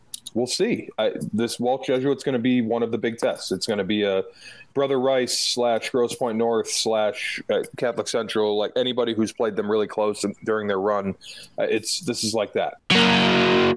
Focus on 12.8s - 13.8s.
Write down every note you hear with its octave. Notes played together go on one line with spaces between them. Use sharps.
F#3 A#3